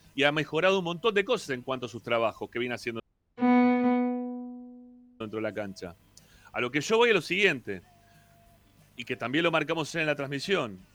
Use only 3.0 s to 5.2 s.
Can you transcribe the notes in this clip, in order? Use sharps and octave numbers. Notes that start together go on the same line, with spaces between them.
B3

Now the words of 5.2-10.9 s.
dentro de la cancha. A lo que yo voy a lo siguiente, y que también lo marcamos en la transmisión.